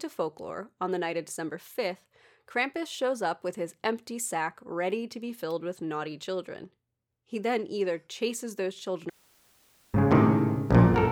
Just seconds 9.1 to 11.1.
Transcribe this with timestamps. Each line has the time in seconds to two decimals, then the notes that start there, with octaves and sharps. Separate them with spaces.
9.94 G#2 C#3 G#3
10.11 A2 C3 D#3
10.70 A#1 F#2 A#2
10.94 A4 A#4 F#5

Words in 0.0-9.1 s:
to folklore, on the night of December 5th, Krampus shows up with his empty sack ready to be filled with naughty children. He then either chases those children